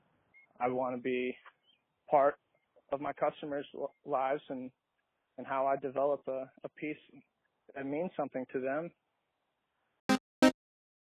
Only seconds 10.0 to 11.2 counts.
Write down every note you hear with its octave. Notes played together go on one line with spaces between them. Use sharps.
G#3 C4
C4 D#4